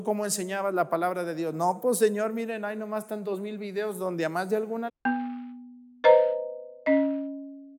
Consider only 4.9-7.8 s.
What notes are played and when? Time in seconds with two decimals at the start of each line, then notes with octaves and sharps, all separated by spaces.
5.05 B3
6.04 B4 C5 D#5 A#5
6.86 C#4 D#5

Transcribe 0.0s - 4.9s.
cómo enseñabas la palabra de Dios? No, pues Señor, miren, hay nomás están dos mil videos donde a más de alguna